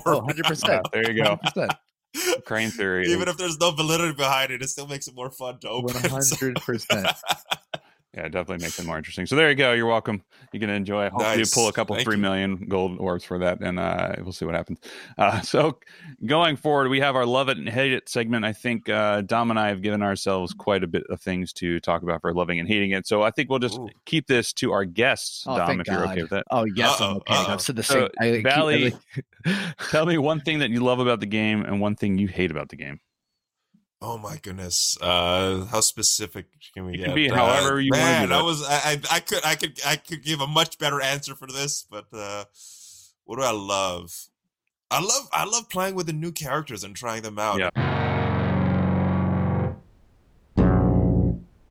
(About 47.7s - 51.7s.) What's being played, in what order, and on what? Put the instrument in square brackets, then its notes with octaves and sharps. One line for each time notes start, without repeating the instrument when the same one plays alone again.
[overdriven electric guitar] C#2 F#2
[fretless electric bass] F1 A#1 F#2